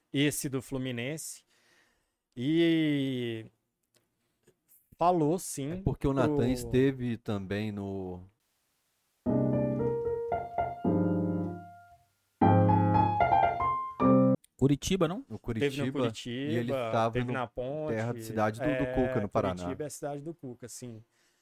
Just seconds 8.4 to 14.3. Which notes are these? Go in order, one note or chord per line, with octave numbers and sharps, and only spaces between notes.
C2 A#2 G#3 D4 D#5
D5
A#4
A#4
F5
F5
G2 F3 G#3 D#4
G#2 F3 C4 G5
G#5
G#5
F5
G5
F5
C6
C3 G3 C4 D6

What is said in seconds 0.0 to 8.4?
esse do Fluminense. E falou sim. Porque o Natan pro- esteve também no,